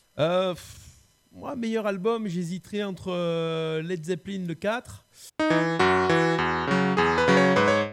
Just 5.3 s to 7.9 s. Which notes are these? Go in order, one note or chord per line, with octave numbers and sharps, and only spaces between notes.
D#4
E3
F#2 F#4
E3
E2
C#3 F#3
E2 G#4
B4
C#3 F#3
C#5
G#2 B4
C#5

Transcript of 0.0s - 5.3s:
Euh, pff, moi, meilleur album, j'hésiterais entre euh, Led Zeppelin le 4